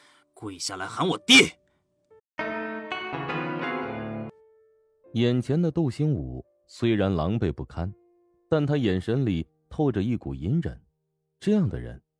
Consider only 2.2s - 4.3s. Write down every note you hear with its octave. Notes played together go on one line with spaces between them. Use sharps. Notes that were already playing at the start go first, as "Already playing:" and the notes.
A3 D#4
F#4
C#3 E3
D#3 F3 B3 C#4 F4 B4
B3 C4 F#4 G#4 F5
D2 A2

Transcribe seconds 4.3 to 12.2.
眼前的杜兴武虽然狼狈不堪，但他眼神里透着一股隐忍。这样的人